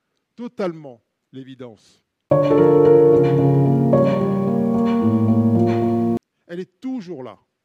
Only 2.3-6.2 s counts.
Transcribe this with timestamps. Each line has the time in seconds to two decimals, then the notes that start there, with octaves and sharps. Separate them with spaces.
2.31 D3 C#5
2.51 A4
2.58 F3 A#4
2.85 F3 A#4
3.12 C#3
3.39 C#3
3.66 A#3
3.93 G3 C#5
4.20 G3
4.47 A#3
4.74 A#3
5.02 A2
5.28 A#3
5.55 F3
5.82 A#3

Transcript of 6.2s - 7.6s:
Elle est toujours là,